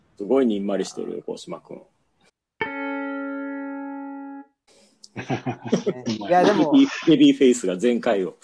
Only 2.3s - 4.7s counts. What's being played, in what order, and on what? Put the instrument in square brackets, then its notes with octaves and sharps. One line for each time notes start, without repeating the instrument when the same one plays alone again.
[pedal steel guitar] C#4 A4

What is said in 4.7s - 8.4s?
ねいや、でも、ヘビーフェイスが全開を。